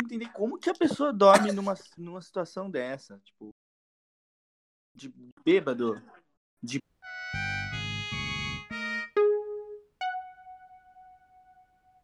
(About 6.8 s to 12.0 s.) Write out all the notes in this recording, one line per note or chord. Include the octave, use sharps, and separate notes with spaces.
E5 F#5
G1 G5
G#1 G#2 C#3 G#4
D#1 C#2 F#2 C#6
A3 A#4 D#5
G#4
F#5